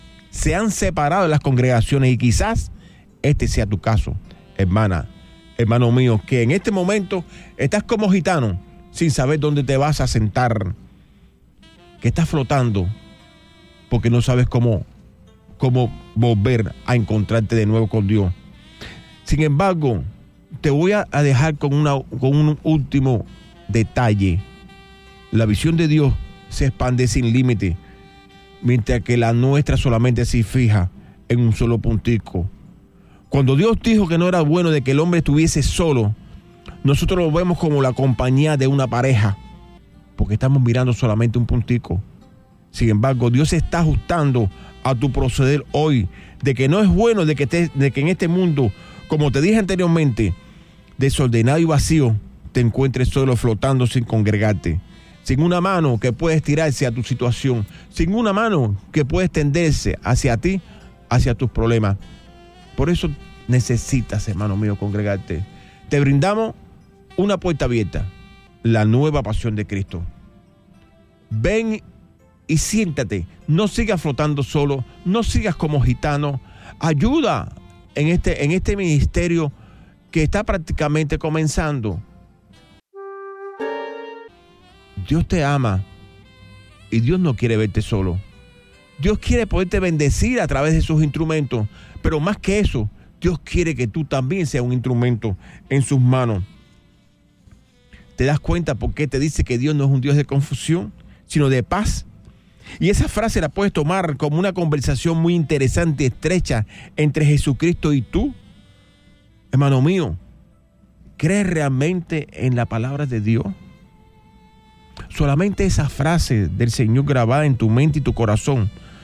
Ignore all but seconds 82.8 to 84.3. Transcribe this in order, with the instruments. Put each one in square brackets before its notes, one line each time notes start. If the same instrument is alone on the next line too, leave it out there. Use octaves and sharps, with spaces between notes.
[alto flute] G4
[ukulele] C#4 C#5 D5 [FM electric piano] A4 [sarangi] A#4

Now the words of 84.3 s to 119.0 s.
Dios te ama y Dios no quiere verte solo. Dios quiere poderte bendecir a través de sus instrumentos, pero más que eso, Dios quiere que tú también seas un instrumento en sus manos. ¿Te das cuenta por qué te dice que Dios no es un Dios de confusión, sino de paz? Y esa frase la puedes tomar como una conversación muy interesante, estrecha entre Jesucristo y tú. Hermano mío, ¿crees realmente en la palabra de Dios? Solamente esa frase del Señor grabada en tu mente y tu corazón